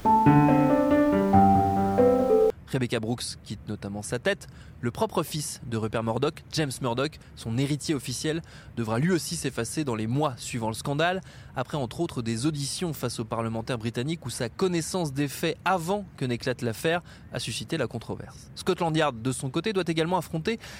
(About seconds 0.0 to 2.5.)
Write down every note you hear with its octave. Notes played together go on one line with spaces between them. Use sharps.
A3 A5
D3
C4
D4
D4
G3
G2 G5
G2
G3
C4 B4
C4
A4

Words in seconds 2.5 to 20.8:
Rebecca Brooks quitte notamment sa tête. Le propre fils de Rupert Murdoch, James Murdoch, son héritier officiel, devra lui aussi s'effacer dans les mois suivant le scandale, après entre autres des auditions face aux parlementaires britanniques où sa connaissance des faits avant que n'éclate l'affaire a suscité la controverse. Scotland Yard, de son côté, doit également affronter